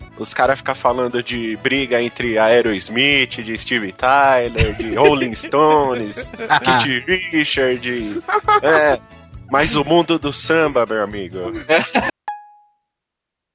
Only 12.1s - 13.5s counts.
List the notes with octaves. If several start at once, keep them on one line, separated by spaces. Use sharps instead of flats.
G#5